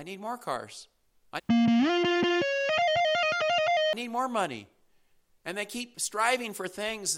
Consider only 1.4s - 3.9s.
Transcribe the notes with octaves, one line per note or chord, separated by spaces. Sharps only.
A#3
A#3
F4
F4
F4
C#5
D#5
F5
D#5
F5
D#5
F5
D#5
F5
D#5
F5
D#5
F5
D#5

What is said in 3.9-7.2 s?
need more money. And they keep striving for things